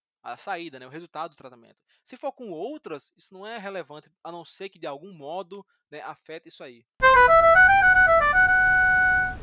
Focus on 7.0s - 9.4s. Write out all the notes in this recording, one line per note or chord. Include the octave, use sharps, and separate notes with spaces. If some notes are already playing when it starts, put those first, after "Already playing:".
C5
B4
E5
E5
F#5
G5
F#5
F#5
E5
D5
F#5
F#5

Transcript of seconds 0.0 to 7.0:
a saída, né, o resultado do tratamento. Se for com outras, isso não é relevante, a não ser que de algum modo né, afete isso aí.